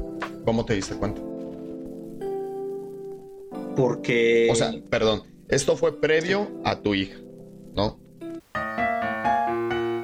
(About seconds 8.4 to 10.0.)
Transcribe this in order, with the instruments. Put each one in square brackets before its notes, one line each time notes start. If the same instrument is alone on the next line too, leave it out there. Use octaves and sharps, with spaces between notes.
[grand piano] A2 D#5
A#3 E5
A2
A#3 G#5
A#2
A#2 F#5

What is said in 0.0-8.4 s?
¿Cómo te diste cuenta? Porque. O sea, perdón, esto fue previo a tu hija, ¿no?